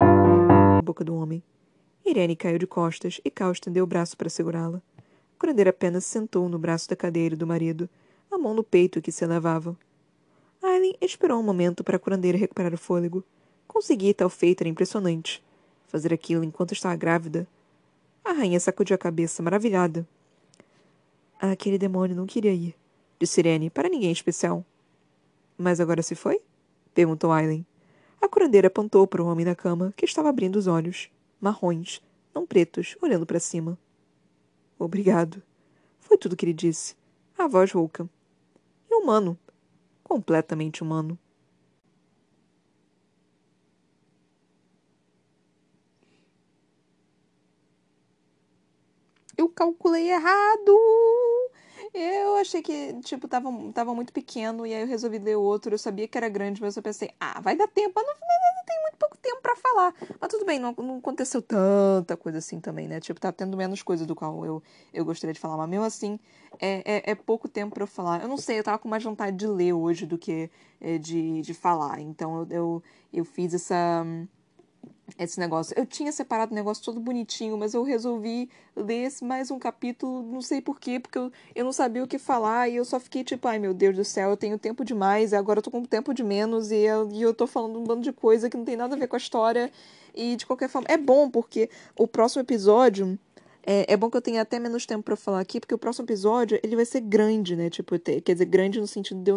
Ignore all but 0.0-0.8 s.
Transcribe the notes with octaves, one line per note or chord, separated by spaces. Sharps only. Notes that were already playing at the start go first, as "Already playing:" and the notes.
G2 F4
F3
G2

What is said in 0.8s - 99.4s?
boca do homem. Irene caiu de costas e Cal estendeu o braço para segurá-la. A curandeira apenas sentou no braço da cadeira do marido, a mão no peito que se elevava. Aileen esperou um momento para a curandeira recuperar o fôlego. Conseguir tal feito era impressionante. Fazer aquilo enquanto estava grávida. A rainha sacudiu a cabeça, maravilhada. Aquele demônio não queria ir, disse Irene, para ninguém especial. Mas agora se foi? perguntou Aileen. A curandeira apontou para o homem na cama, que estava abrindo os olhos marrons, não pretos, olhando para cima. Obrigado. Foi tudo que ele disse. A voz rouca. E humano. Completamente humano. Eu calculei errado! Eu achei que, tipo, tava, tava muito pequeno e aí eu resolvi ler outro. Eu sabia que era grande, mas eu pensei, ah, vai dar tempo. Mas não, não, tem muito pouco tempo para falar. Mas tudo bem, não, não aconteceu tanta coisa assim também, né? Tipo, tá tendo menos coisa do qual eu, eu gostaria de falar. Mas mesmo assim, é, é, é pouco tempo para eu falar. Eu não sei, eu tava com mais vontade de ler hoje do que é, de, de falar. Então eu, eu, eu fiz essa esse negócio. Eu tinha separado o negócio todo bonitinho, mas eu resolvi ler mais um capítulo, não sei porquê, porque eu, eu não sabia o que falar e eu só fiquei tipo, ai meu Deus do céu, eu tenho tempo demais, agora eu tô com tempo de menos e eu, e eu tô falando um bando de coisa que não tem nada a ver com a história. E de qualquer forma, é bom porque o próximo episódio é, é bom que eu tenha até menos tempo para falar aqui, porque o próximo episódio ele vai ser grande, né? Tipo, ter, quer dizer, grande no sentido de eu